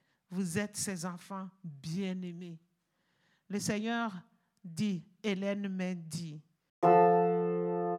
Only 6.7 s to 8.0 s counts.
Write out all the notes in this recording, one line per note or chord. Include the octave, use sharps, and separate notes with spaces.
F3 A4 F#5 E6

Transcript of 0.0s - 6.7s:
Vous êtes ses enfants bien-aimés. Le Seigneur dit, Hélène m'a dit,